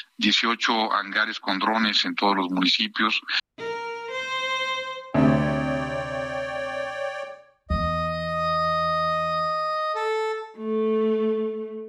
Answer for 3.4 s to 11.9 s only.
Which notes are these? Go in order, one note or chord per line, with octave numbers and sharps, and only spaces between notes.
A#4
C5
D2 C3 C#5 D5 G5
E2 D#5
A4
A3